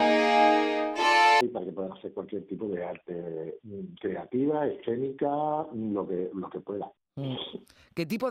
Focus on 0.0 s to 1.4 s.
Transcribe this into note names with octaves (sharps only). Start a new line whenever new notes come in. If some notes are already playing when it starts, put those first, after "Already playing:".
Already playing: A#3 D#4 G#4
F4 A4 D5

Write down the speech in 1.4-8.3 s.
y para que puedan hacer cualquier tipo de arte mm, creativa, escénica, lo que lo que pueda. Mm. ¿Qué tipo